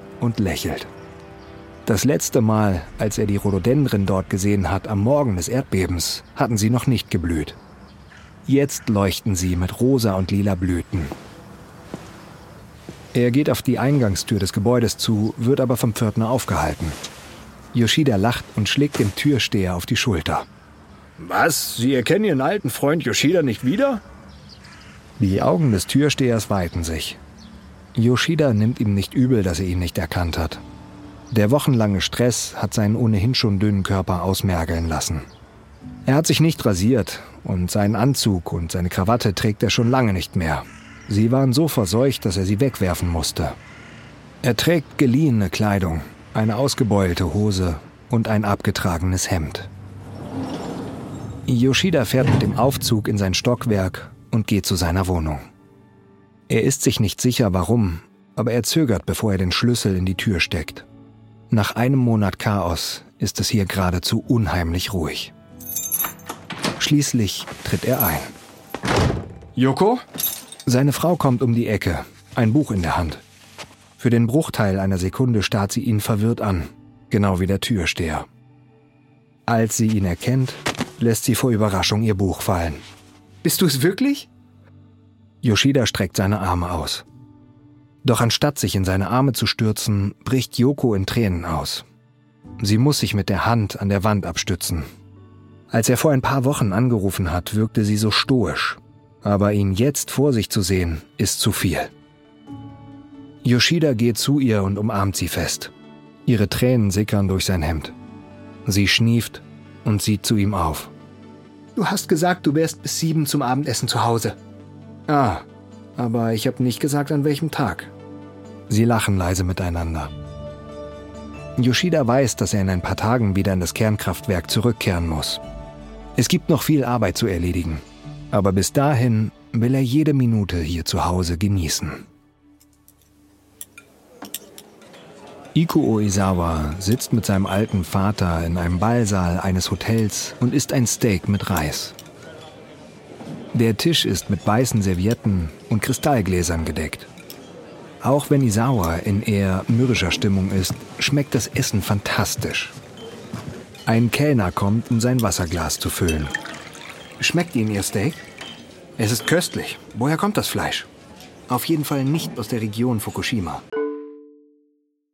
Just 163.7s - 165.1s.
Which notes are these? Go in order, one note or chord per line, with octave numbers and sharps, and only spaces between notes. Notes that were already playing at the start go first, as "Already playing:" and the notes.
D4 A4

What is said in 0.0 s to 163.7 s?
und lächelt. Das letzte Mal, als er die Rhododendren dort gesehen hat, am Morgen des Erdbebens, hatten sie noch nicht geblüht. Jetzt leuchten sie mit rosa und lila Blüten er geht auf die Eingangstür des Gebäudes zu, wird aber vom Pförtner aufgehalten. Yoshida lacht und schlägt dem Türsteher auf die Schulter. Was? Sie erkennen Ihren alten Freund Yoshida nicht wieder? Die Augen des Türstehers weiten sich. Yoshida nimmt ihm nicht übel, dass er ihn nicht erkannt hat. Der wochenlange Stress hat seinen ohnehin schon dünnen Körper ausmergeln lassen. Er hat sich nicht rasiert und seinen Anzug und seine Krawatte trägt er schon lange nicht mehr. Sie waren so verseucht, dass er sie wegwerfen musste. Er trägt geliehene Kleidung, eine ausgebeulte Hose und ein abgetragenes Hemd. Yoshida fährt mit dem Aufzug in sein Stockwerk und geht zu seiner Wohnung. Er ist sich nicht sicher, warum, aber er zögert, bevor er den Schlüssel in die Tür steckt. Nach einem Monat Chaos ist es hier geradezu unheimlich ruhig. Schließlich tritt er ein. Yoko? Seine Frau kommt um die Ecke, ein Buch in der Hand. Für den Bruchteil einer Sekunde starrt sie ihn verwirrt an, genau wie der Türsteher. Als sie ihn erkennt, lässt sie vor Überraschung ihr Buch fallen. Bist du es wirklich? Yoshida streckt seine Arme aus. Doch anstatt sich in seine Arme zu stürzen, bricht Yoko in Tränen aus. Sie muss sich mit der Hand an der Wand abstützen. Als er vor ein paar Wochen angerufen hat, wirkte sie so stoisch, aber ihn jetzt vor sich zu sehen, ist zu viel. Yoshida geht zu ihr und umarmt sie fest. Ihre Tränen sickern durch sein Hemd. Sie schnieft und sieht zu ihm auf. Du hast gesagt, du wärst bis sieben zum Abendessen zu Hause. Ah, aber ich habe nicht gesagt, an welchem Tag. Sie lachen leise miteinander. Yoshida weiß, dass er in ein paar Tagen wieder in das Kernkraftwerk zurückkehren muss. Es gibt noch viel Arbeit zu erledigen. Aber bis dahin will er jede Minute hier zu Hause genießen. Ikuo Oizawa sitzt mit seinem alten Vater in einem Ballsaal eines Hotels und isst ein Steak mit Reis. Der Tisch ist mit weißen Servietten und Kristallgläsern gedeckt. Auch wenn Isawa in eher mürrischer Stimmung ist, schmeckt das Essen fantastisch. Ein Kellner kommt, um sein Wasserglas zu füllen. Schmeckt Ihnen Ihr Steak? Es ist köstlich. Woher kommt das Fleisch? Auf jeden Fall nicht aus der Region Fukushima.